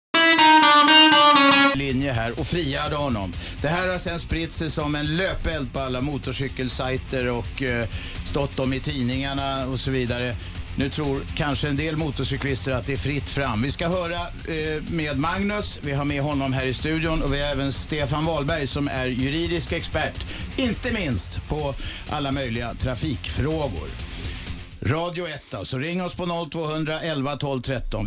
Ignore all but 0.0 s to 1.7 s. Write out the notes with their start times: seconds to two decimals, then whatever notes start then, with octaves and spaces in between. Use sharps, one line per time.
0.15 E4
0.39 D#4
0.63 D4
0.88 D#4
1.12 D4
1.36 C#4
1.52 C#4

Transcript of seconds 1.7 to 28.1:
linje här och friade honom. Det här har sen spritt sig som en löpeld på alla motorcykelsajter och äh, stått om i tidningarna och så vidare. Nu tror kanske en del motorcyklister att det är fritt fram. Vi ska höra eh, med Magnus, vi har med honom här i studion och vi har även Stefan Wahlberg som är juridisk expert, inte minst på alla möjliga trafikfrågor. Radio 1 alltså. Ring oss på 0200 11 12 13.